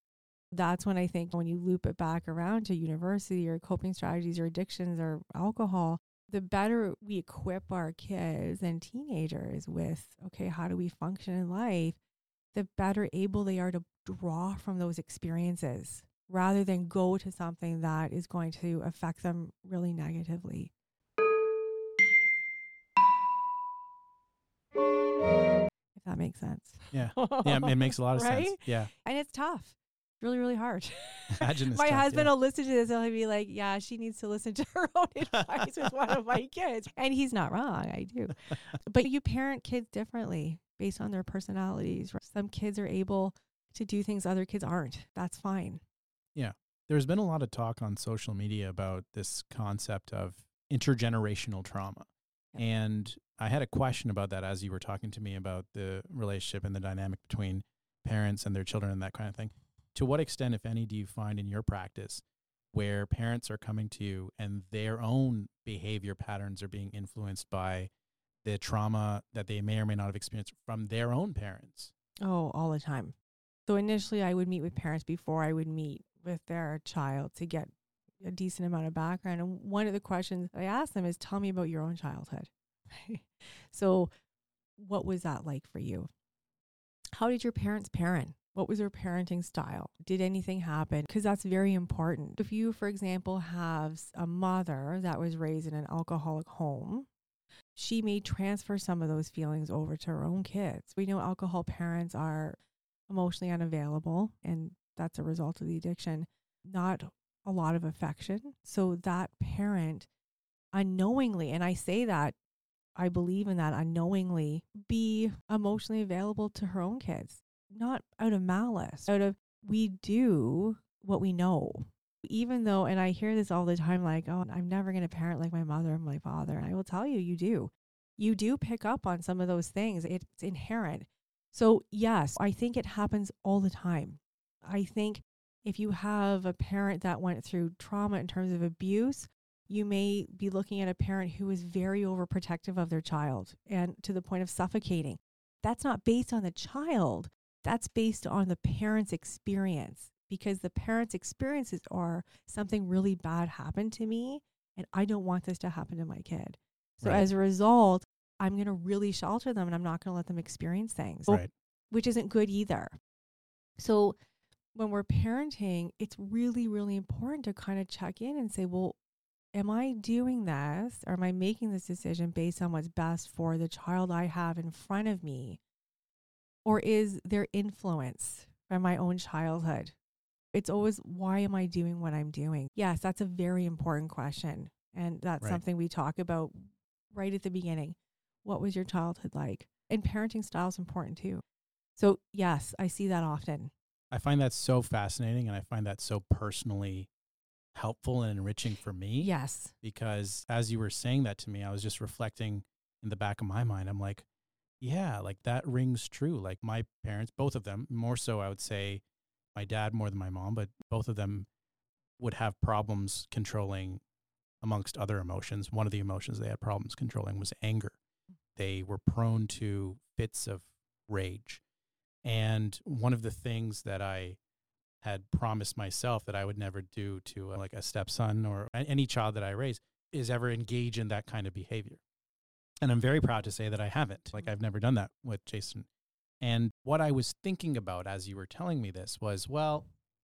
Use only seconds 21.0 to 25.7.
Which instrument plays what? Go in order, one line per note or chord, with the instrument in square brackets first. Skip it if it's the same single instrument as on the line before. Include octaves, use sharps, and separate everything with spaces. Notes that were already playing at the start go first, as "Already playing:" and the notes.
[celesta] A4
C7
B5
[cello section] D4 [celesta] G#4 C#5 C#6
[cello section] E2 F#3 A#4 [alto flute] D#5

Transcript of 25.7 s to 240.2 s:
if that makes sense. Yeah. Yeah, it makes a lot of sense. Right? Yeah. And it's tough. Really, really hard. Imagine my tough, husband yeah. will listen to this and he'll be like, Yeah, she needs to listen to her own advice with one of my kids. And he's not wrong. I do. But you parent kids differently based on their personalities. Some kids are able to do things other kids aren't. That's fine. There's been a lot of talk on social media about this concept of intergenerational trauma. Yeah. And I had a question about that as you were talking to me about the relationship and the dynamic between parents and their children and that kind of thing. To what extent, if any, do you find in your practice where parents are coming to you and their own behavior patterns are being influenced by the trauma that they may or may not have experienced from their own parents? Oh, all the time. So initially, I would meet with parents before I would meet with their child to get a decent amount of background. And one of the questions I ask them is, "Tell me about your own childhood." so, what was that like for you? How did your parents parent? What was their parenting style? Did anything happen? Because that's very important. If you, for example, have a mother that was raised in an alcoholic home, she may transfer some of those feelings over to her own kids. We know alcohol parents are emotionally unavailable, and that's a result of the addiction, not a lot of affection. So that parent unknowingly, and I say that I believe in that unknowingly, be emotionally available to her own kids, not out of malice, out of we do what we know. Even though, and I hear this all the time, like, oh, I'm never going to parent like my mother and my father. And I will tell you, you do. You do pick up on some of those things. It's inherent. So, yes, I think it happens all the time. I think if you have a parent that went through trauma in terms of abuse, you may be looking at a parent who is very overprotective of their child and to the point of suffocating. That's not based on the child, that's based on the parent's experience because the parent's experiences are something really bad happened to me and I don't want this to happen to my kid. So Right. as a result, I'm going to really shelter them and I'm not going to let them experience things, Right. which isn't good either. So when we're parenting, it's really, really important to kind of check in and say, well, am I doing this or am I making this decision based on what's best for the child I have in front of me? Or is there influence from my own childhood? It's always, why am I doing what I'm doing? Yes, that's a very important question. And that's Right. something we talk about right at the beginning. What was your childhood like? And parenting style is important too. So, yes, I see that often. I find that so fascinating and I find that so personally helpful and enriching for me. Yes. Because as you were saying that to me, I was just reflecting in the back of my mind. I'm like, yeah, like that rings true. Like my parents, both of them, more so, I would say my dad more than my mom, but both of them would have problems controlling amongst other emotions. One of the emotions they had problems controlling was anger. Mm. They were prone to fits of rage. And one of the things that I had promised myself that I would never do to uh, like a stepson or any child that I raise is ever engage in that kind of behavior. And I'm very proud to say that I haven't. Like I've never done that with Jason. And what I was thinking about as you were telling me this was, well,